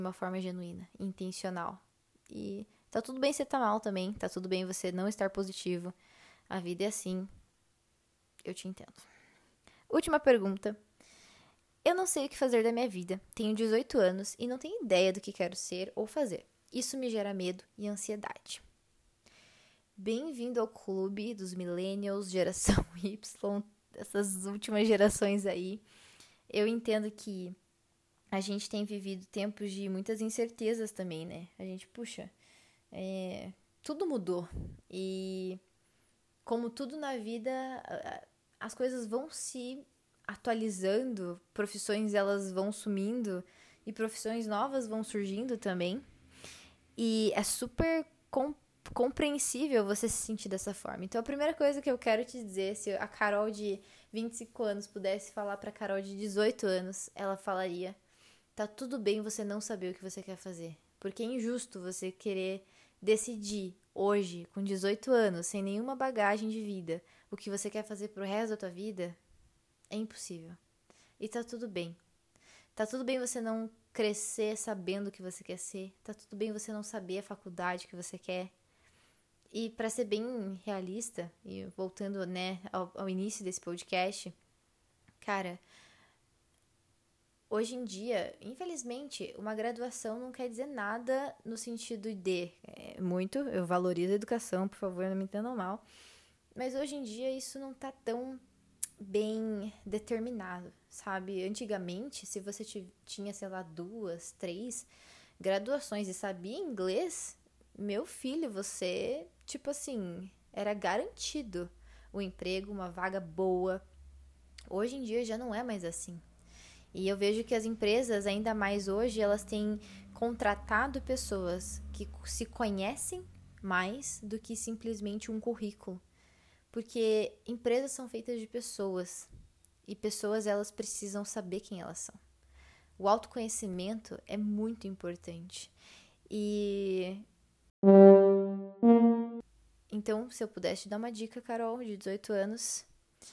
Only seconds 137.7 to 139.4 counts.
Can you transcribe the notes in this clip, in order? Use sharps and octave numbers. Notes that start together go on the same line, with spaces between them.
G3
A#3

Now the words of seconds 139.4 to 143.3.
então, se eu pudesse te dar uma dica, Carol, de 18 anos,